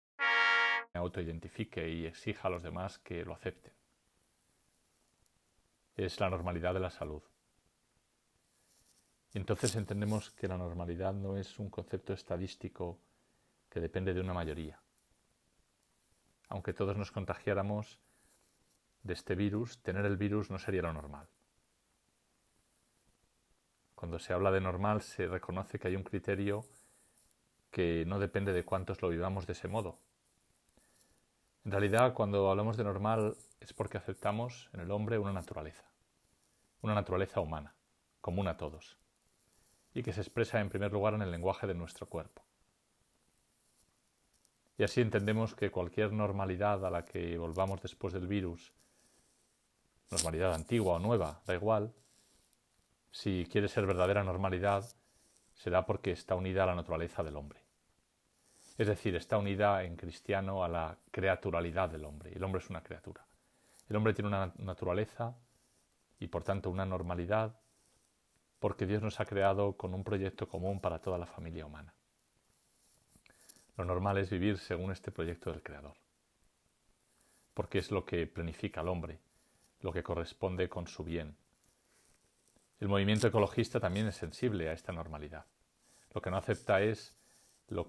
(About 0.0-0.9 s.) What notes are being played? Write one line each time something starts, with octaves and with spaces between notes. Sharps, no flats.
A#3 C#4 A#4